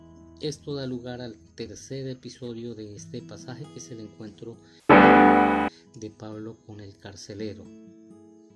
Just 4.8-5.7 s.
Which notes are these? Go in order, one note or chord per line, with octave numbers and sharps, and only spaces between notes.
D2 D3 G3 B3 D4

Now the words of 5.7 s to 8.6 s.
de Pablo con el carcelero.